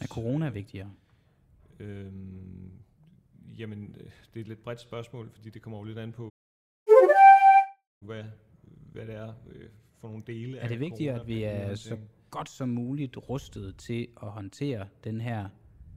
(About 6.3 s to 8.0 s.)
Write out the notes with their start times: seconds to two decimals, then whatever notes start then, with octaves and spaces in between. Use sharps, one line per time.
6.88 A4
6.94 C5
7.01 F#4
7.07 D5
7.13 G5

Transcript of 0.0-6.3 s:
Er corona vigtigere? Øhm, jamen, øh, det er et lidt bredt spørgsmål, fordi det kommer jo lidt an på,